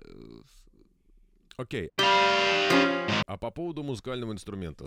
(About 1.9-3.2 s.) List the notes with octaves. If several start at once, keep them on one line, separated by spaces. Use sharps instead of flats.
G3 G4 F5
F3 C#4
G#2 D#3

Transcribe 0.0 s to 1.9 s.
э, Окей,